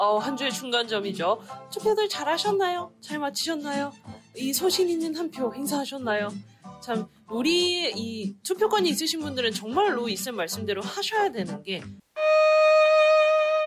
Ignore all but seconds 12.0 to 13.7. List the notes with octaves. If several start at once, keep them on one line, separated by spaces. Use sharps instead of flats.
D#5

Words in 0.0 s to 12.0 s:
어, 한 주의 중간점이죠. 투표들 잘 하셨나요? 잘 마치셨나요? 이 소신 있는 한 표 행사하셨나요? 참 우리 이 투표권이 있으신 분들은 정말 로 있을 말씀대로 하셔야 되는 게